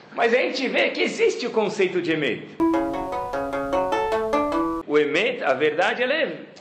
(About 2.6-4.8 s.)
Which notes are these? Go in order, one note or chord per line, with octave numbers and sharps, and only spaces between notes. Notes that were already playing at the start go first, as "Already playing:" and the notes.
Already playing: E4
C#3
F#3
B3
C#3
C#3
F#3
A4
A3
D4
E3